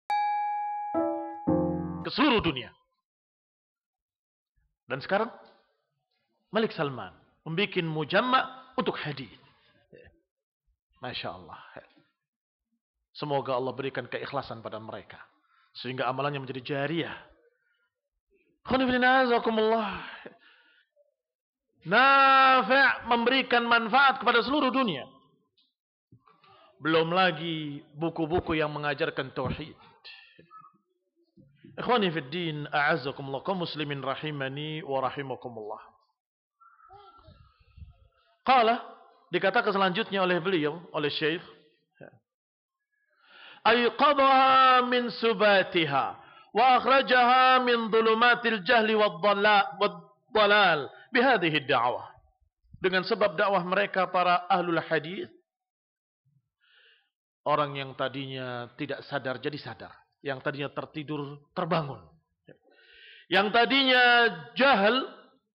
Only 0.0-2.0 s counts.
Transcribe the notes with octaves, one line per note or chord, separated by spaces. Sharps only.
G#5
E4 D5
F2 D#3 F3